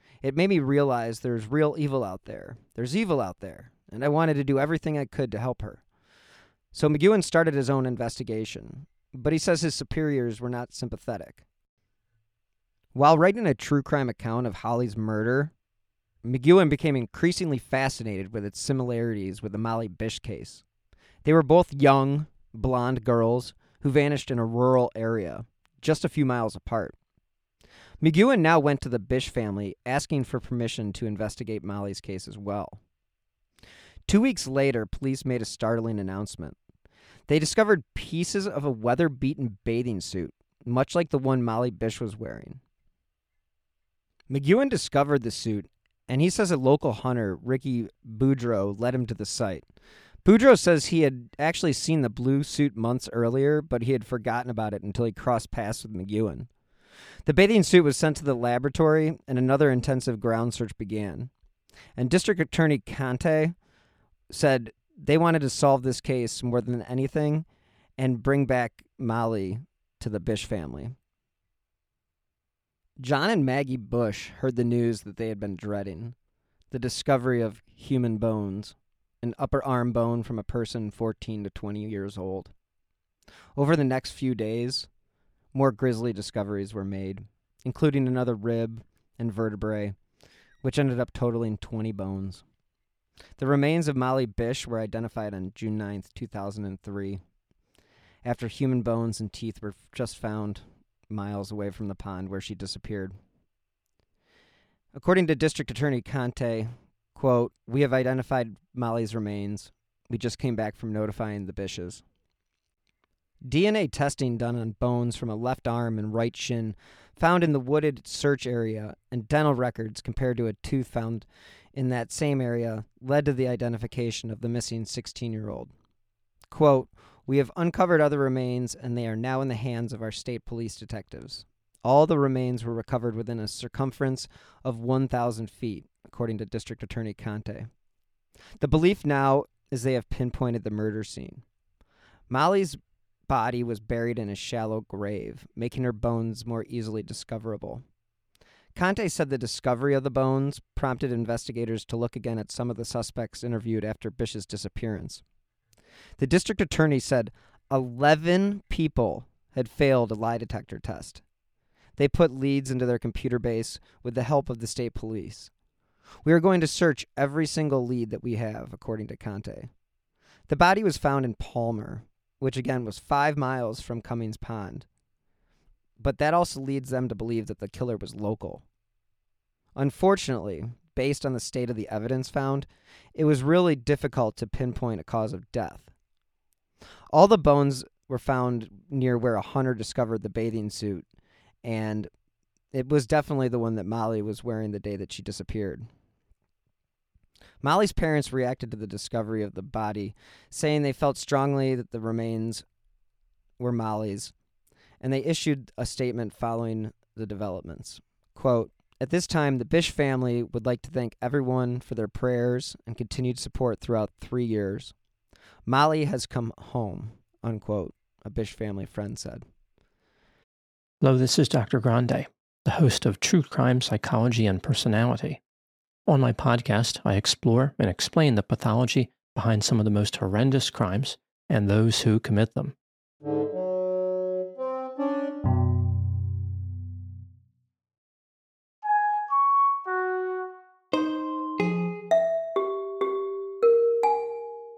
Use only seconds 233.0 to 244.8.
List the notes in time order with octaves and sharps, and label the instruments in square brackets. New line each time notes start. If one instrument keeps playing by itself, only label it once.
[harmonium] G#2 D3
F#3
C4
C#4 D4 D5
[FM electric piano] F#2 B2
[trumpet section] G#5
C#6
F#4
[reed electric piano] D#4 [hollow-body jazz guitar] C5 [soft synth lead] C6
[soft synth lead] F3 [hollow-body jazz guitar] G#4
[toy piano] E5
G4
G4
A#4
G#5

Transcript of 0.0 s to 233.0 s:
It made me realize there's real evil out there. There's evil out there, and I wanted to do everything I could to help her. So McEwen started his own investigation, but he says his superiors were not sympathetic. While writing a true crime account of Holly's murder, McEwen became increasingly fascinated with its similarities with the Molly Bish case. They were both young, blonde girls who vanished in a rural area, just a few miles apart. McEwen now went to the Bish family asking for permission to investigate Molly's case as well. Two weeks later, police made a startling announcement. They discovered pieces of a weather beaten bathing suit, much like the one Molly Bish was wearing. McEwen discovered the suit, and he says a local hunter, Ricky Boudreau, led him to the site. Boudreau says he had actually seen the blue suit months earlier, but he had forgotten about it until he crossed paths with McEwen. The bathing suit was sent to the laboratory, and another intensive ground search began. And District Attorney Conte said they wanted to solve this case more than anything and bring back Molly to the Bish family. John and Maggie Bish heard the news that they had been dreading the discovery of human bones, an upper arm bone from a person 14 to 20 years old. Over the next few days, more grisly discoveries were made, including another rib and vertebrae, which ended up totaling 20 bones. The remains of Molly Bish were identified on June 9, 2003, after human bones and teeth were just found miles away from the pond where she disappeared. According to District Attorney Conte, quote, "We have identified Molly's remains. We just came back from notifying the Bishes." DNA testing done on bones from a left arm and right shin found in the wooded search area and dental records compared to a tooth found in that same area led to the identification of the missing 16 year old. Quote, We have uncovered other remains and they are now in the hands of our state police detectives. All the remains were recovered within a circumference of 1,000 feet, according to District Attorney Conte. The belief now is they have pinpointed the murder scene. Molly's body was buried in a shallow grave, making her bones more easily discoverable. Conte said the discovery of the bones prompted investigators to look again at some of the suspects interviewed after Bish's disappearance. The district attorney said 11 people had failed a lie detector test. They put leads into their computer base with the help of the state police. We are going to search every single lead that we have, according to Conte. The body was found in Palmer, which again was five miles from Cummings Pond. But that also leads them to believe that the killer was local. Unfortunately, based on the state of the evidence found, it was really difficult to pinpoint a cause of death. All the bones were found near where a hunter discovered the bathing suit, and it was definitely the one that Molly was wearing the day that she disappeared. Molly's parents reacted to the discovery of the body, saying they felt strongly that the remains were Molly's, and they issued a statement following the developments. Quote, At this time, the Bish family would like to thank everyone for their prayers and continued support throughout three years. Molly has come home, unquote, a Bish family friend said. Hello, this is Dr. Grande, the host of True Crime Psychology and Personality. On my podcast, I explore and explain the pathology behind some of the most horrendous crimes and those who commit them.